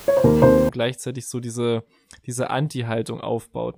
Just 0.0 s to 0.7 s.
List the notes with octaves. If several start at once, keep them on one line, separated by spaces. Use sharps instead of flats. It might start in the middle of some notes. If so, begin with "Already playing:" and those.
C#5
C5
D#2 A#3 A#4
D#2 C4 C5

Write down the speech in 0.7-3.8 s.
gleichzeitig so diese, diese Anti-Haltung aufbaut.